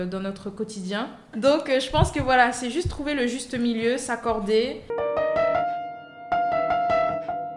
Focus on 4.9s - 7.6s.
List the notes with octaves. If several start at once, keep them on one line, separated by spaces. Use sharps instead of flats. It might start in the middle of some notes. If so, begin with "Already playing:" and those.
Already playing: A#4
D5
D#5
E5
F5
F5
E5
F5
E5
E5
F5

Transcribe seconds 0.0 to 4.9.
dans notre quotidien. Donc euh, je pense que voilà, c'est juste trouver le juste milieu, s'accorder.